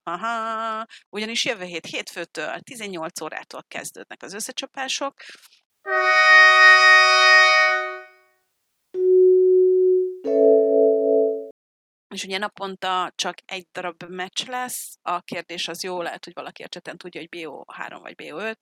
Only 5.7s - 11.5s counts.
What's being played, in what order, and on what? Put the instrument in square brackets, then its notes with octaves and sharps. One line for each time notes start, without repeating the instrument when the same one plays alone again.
[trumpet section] F#4 D#5
[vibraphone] F#4
C#4 A4 B4 C#5 E5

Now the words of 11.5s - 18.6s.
és ugye naponta csak egy darab meccs lesz, a kérdés az jó, lehet, hogy valaki a cseten tudja, hogy BO3 vagy BO5.